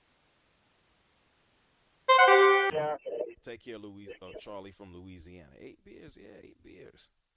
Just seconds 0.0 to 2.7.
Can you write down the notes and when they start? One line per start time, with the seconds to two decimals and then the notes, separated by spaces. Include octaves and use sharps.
2.09 C5
2.18 F#5
2.28 G4